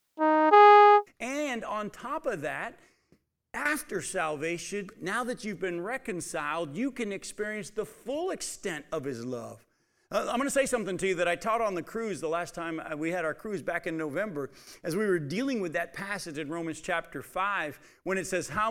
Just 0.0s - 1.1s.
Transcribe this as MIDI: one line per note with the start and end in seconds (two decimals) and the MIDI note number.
0.20 0.49 63
0.52 0.97 68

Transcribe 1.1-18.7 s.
And on top of that, after salvation, now that you've been reconciled, you can experience the full extent of His love. Uh, I'm going to say something to you that I taught on the cruise the last time uh, we had our cruise back in November, as we were dealing with that passage in Romans chapter 5, when it says, How